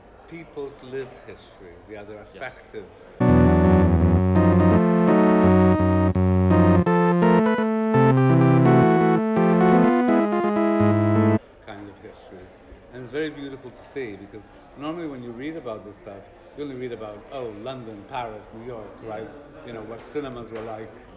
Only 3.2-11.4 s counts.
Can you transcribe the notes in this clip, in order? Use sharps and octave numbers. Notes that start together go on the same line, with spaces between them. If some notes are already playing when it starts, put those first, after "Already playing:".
Already playing: B2 F#3 D4
E2
F#2
F#2
F3 D#4
D#4
A3
F#3 D#4
F#2
F#2
F#2
F3 D#4
F3 A4
A3 A#4
B4
A3
C3 A4
G4
E3
G4
A3 F#4
A3
F3 G4
F#4
B3
F4
G#3 E4
F4
G#3
E4
G#2
A3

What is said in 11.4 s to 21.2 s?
kind of histories. And it's very beautiful to see because normally when you read about this stuff, you only read about, oh, London, Paris, New York, right? You know, what cinemas were like